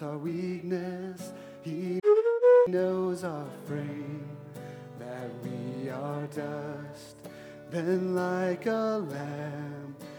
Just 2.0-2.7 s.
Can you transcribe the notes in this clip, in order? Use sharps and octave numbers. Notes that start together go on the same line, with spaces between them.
G#4
A4
A#4
B4